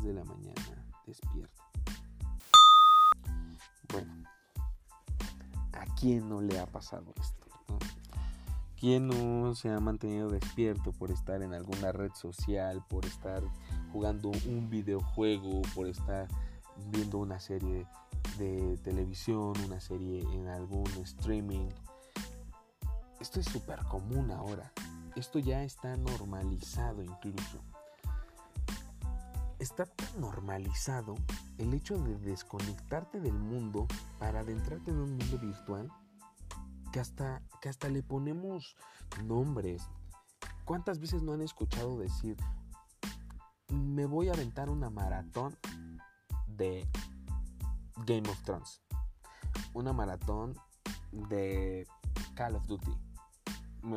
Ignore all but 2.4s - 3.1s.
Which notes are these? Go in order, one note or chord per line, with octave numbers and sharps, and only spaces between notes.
D#6